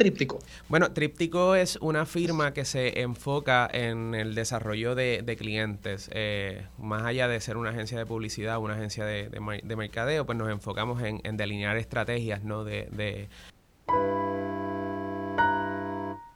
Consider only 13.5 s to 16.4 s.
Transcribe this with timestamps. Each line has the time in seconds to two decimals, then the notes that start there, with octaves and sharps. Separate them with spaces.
13.89 G2 E4 B4 B5
15.38 A#5 F#6